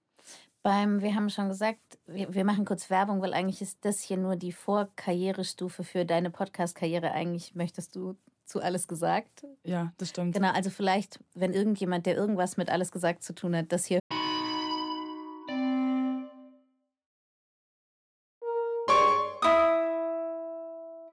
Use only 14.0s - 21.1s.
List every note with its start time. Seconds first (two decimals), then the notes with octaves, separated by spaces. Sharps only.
14.11 D#4 F#4 B5 C6
15.49 C4 D5
18.43 A#4
18.88 G2 G#4 C#5 D5 C6 C#6
19.42 E4 D#6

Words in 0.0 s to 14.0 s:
Beim, wir haben schon gesagt, wir, wir machen kurz Werbung, weil eigentlich ist das hier nur die Vorkarrierestufe für deine Podcast-Karriere. Eigentlich möchtest du zu alles gesagt. Ja, das stimmt. Genau, also vielleicht, wenn irgendjemand, der irgendwas mit alles gesagt zu tun hat, das hier